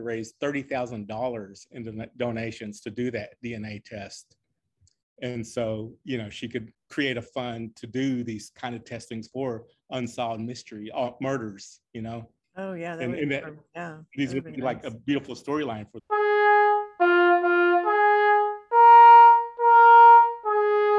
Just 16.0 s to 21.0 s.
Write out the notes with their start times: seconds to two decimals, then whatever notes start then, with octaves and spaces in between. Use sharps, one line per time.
16.13 G#4
17.00 F4
17.43 F4
17.86 G#4
18.73 A#4
19.60 A#4
20.46 G#4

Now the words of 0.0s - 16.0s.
to raise thirty thousand dollars in donations to do that DNA test, and so you know she could create a fund to do these kind of testings for unsolved mystery uh, murders. You know. Oh yeah, that and, and that, yeah. These would be nice. like a beautiful storyline for